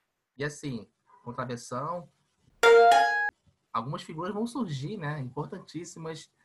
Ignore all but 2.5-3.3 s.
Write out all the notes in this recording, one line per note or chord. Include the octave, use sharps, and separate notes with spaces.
A#4 F5
G#5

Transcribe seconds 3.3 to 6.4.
algumas figuras vão surgir, né, importantíssimas.